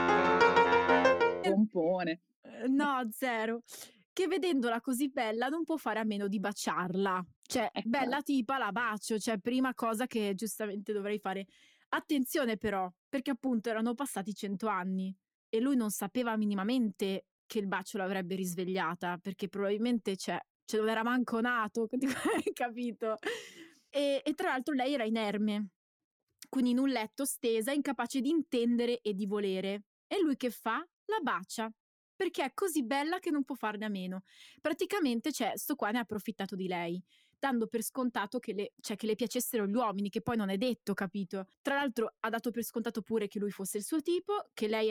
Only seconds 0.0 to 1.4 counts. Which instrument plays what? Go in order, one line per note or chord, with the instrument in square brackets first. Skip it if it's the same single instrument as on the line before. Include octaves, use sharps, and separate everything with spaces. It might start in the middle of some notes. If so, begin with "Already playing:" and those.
Already playing: [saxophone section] F2
[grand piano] G#4
[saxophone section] F#3
[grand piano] A4
[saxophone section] F2 [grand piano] A#4
[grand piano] A#4
[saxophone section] F2
[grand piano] A#4
[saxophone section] F2 [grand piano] A#4
[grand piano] C5
[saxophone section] F2
[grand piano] A#4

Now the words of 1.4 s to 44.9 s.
decompone. Eh, no, zero. Che vedendola così bella non può fare a meno di baciarla. Cioè, ecco. bella tipa, la bacio. Cioè, prima cosa che giustamente dovrei fare. Attenzione però, perché appunto erano passati cento anni e lui non sapeva minimamente che il bacio l'avrebbe risvegliata, perché probabilmente cioè, cioè non era manco nato, capito? E, e tra l'altro lei era inerme, quindi in un letto stesa, incapace di intendere e di volere. E lui che fa? La bacia perché è così bella che non può farne a meno. Praticamente, cioè, sto qua ne ha approfittato di lei, dando per scontato che le, cioè, che le piacessero gli uomini, che poi non è detto, capito? Tra l'altro ha dato per scontato pure che lui fosse il suo tipo, che lei